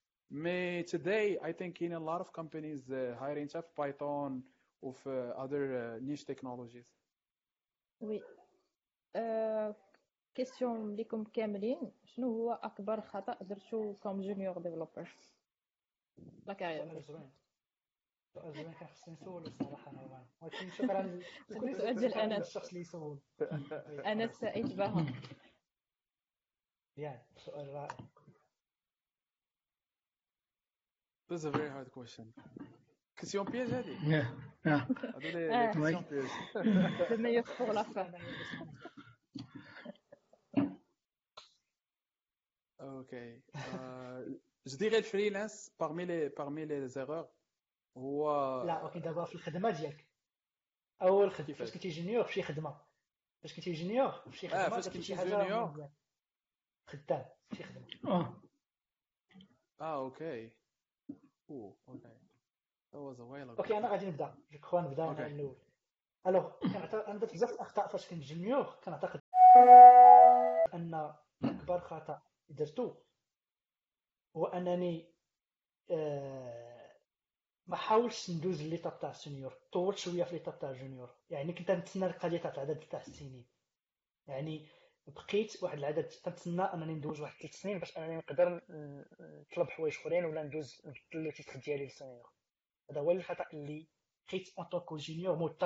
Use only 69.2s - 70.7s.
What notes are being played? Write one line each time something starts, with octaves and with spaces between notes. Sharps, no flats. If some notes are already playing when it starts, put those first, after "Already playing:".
F#5
B3
G#5
E5